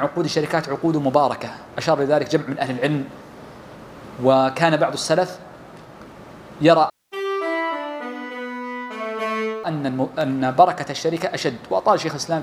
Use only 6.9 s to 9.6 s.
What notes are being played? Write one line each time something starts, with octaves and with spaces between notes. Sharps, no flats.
G4
E4
D4
B3
B3
A3
A3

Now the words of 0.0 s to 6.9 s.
عقود الشركات عقود مباركة. أشار لذلك جمع من أهل العلم. وكان بعض السلف يرى